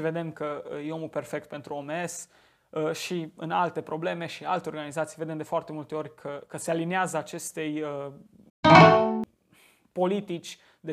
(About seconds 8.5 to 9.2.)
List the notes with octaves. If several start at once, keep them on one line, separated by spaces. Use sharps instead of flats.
D#4
E3
F#4
A3